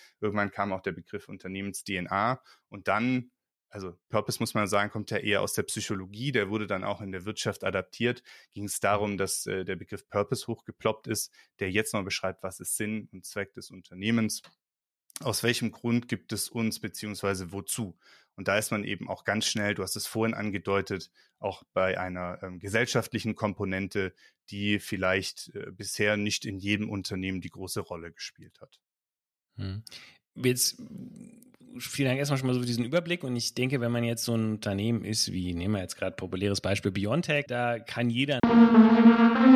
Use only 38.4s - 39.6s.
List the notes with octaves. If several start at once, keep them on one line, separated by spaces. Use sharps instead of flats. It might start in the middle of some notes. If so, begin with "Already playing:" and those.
A#3
A3
A#3
A#3
C4